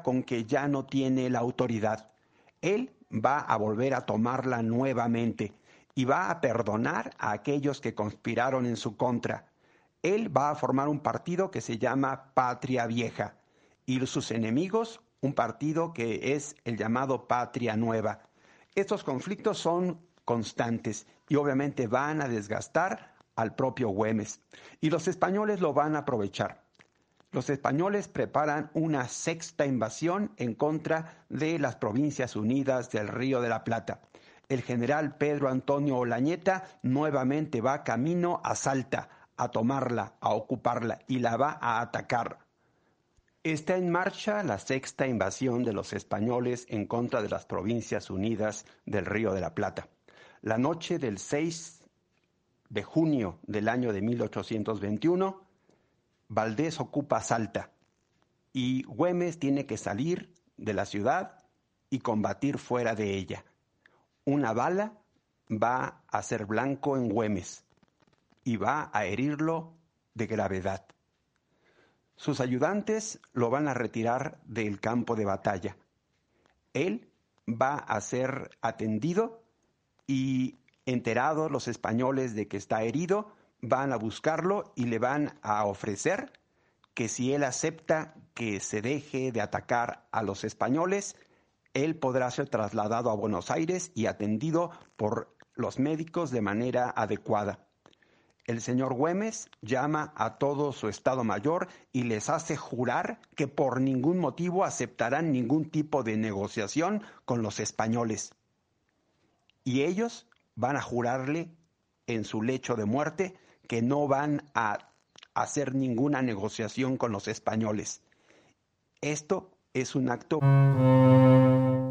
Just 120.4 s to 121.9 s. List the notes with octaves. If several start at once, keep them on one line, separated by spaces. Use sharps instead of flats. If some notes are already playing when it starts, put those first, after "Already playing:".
Already playing: C#3
C3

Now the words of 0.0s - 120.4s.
con que ya no tiene la autoridad. Él va a volver a tomarla nuevamente y va a perdonar a aquellos que conspiraron en su contra. Él va a formar un partido que se llama Patria Vieja y sus enemigos un partido que es el llamado Patria Nueva. Estos conflictos son constantes y obviamente van a desgastar al propio Güemes. Y los españoles lo van a aprovechar. Los españoles preparan una sexta invasión en contra de las provincias unidas del Río de la Plata. El general Pedro Antonio Olañeta nuevamente va camino a Salta, a tomarla, a ocuparla y la va a atacar. Está en marcha la sexta invasión de los españoles en contra de las provincias unidas del Río de la Plata. La noche del 6 de junio del año de 1821, Valdés ocupa Salta y Güemes tiene que salir de la ciudad y combatir fuera de ella. Una bala va a ser blanco en Güemes y va a herirlo de gravedad. Sus ayudantes lo van a retirar del campo de batalla. Él va a ser atendido y enterados los españoles de que está herido, van a buscarlo y le van a ofrecer que si él acepta que se deje de atacar a los españoles, él podrá ser trasladado a Buenos Aires y atendido por los médicos de manera adecuada. El señor Güemes llama a todo su Estado Mayor y les hace jurar que por ningún motivo aceptarán ningún tipo de negociación con los españoles y ellos van a jurarle en su lecho de muerte que no van a hacer ninguna negociación con los españoles. Esto es un acto